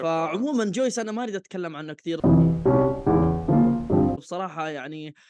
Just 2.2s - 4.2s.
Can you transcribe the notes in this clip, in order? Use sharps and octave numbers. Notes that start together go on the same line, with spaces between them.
F2 C3 E3
C2 C3 G3 C#4
E2 C#3 E3
C#3 F3 A#3 C#4 F4
G2 F3 C4